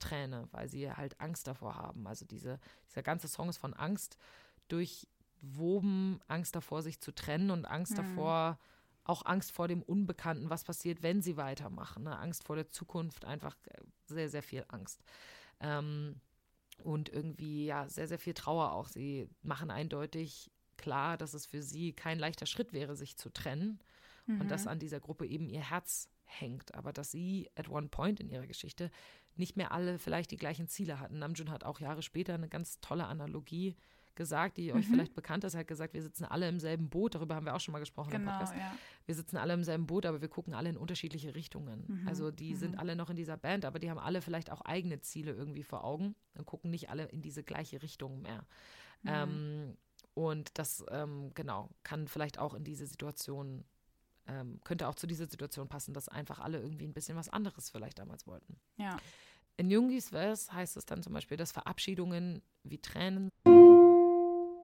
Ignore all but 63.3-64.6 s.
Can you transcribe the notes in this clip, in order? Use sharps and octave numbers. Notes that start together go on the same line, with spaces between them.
F4